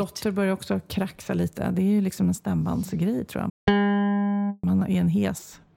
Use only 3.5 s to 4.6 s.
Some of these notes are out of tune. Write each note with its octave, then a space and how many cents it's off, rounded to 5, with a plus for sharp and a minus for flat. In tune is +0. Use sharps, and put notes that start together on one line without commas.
G#3 -45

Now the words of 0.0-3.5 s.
dotter börjar också kraxa lite. Det är ju liksom en stämbandsgrej tror jag.